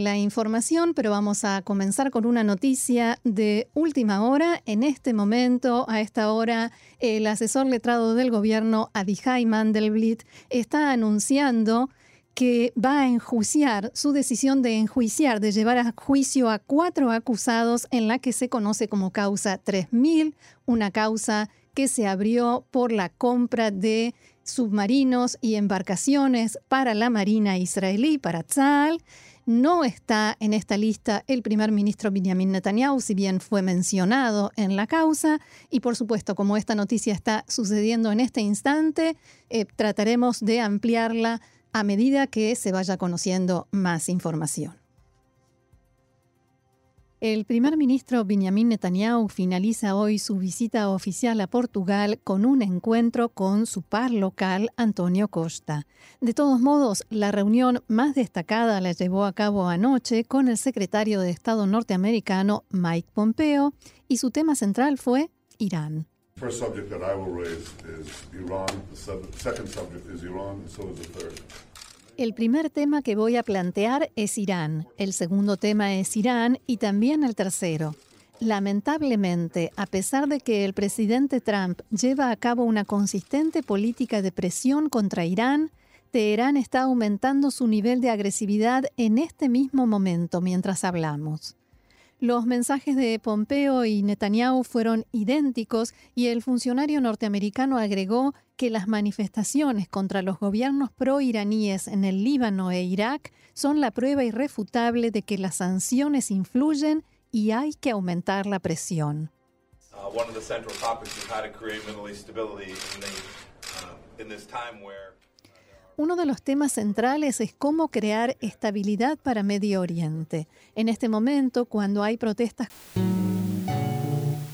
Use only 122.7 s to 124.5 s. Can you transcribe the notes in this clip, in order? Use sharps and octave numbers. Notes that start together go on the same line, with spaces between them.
A2 F#3
G#2
G2 A#2 C#3 F#5
D3